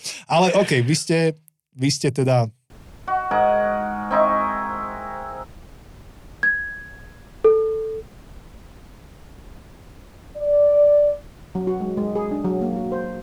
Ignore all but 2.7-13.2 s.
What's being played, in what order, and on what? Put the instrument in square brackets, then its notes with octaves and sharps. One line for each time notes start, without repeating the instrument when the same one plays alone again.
[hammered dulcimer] F#4
G#2 G#4 A#4 F#5
C4 D#4 E4 C#6
[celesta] G#6
A4
[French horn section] D5
[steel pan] F#3
F#4
G#3
G#3
G#4
D4
F#3
A#3
F#4
C5